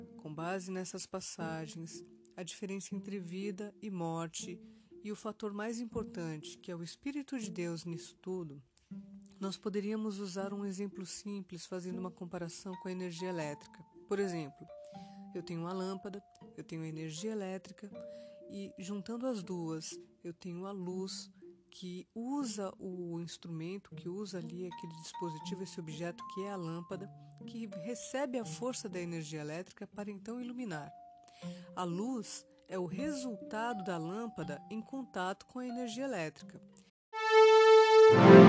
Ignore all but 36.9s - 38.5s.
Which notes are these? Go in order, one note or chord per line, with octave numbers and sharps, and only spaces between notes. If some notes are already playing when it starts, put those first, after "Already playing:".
A4
A2 C3 F3 G3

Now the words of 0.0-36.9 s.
com base nessas passagens, a diferença entre vida e morte e o fator mais importante, que é o Espírito de Deus nisso tudo, nós poderíamos usar um exemplo simples fazendo uma comparação com a energia elétrica. Por exemplo, eu tenho uma lâmpada, eu tenho energia elétrica e juntando as duas, eu tenho a luz que usa o instrumento, que usa ali aquele dispositivo, esse objeto que é a lâmpada, que recebe a força da energia elétrica para então iluminar. A luz é o resultado da lâmpada em contato com a energia elétrica.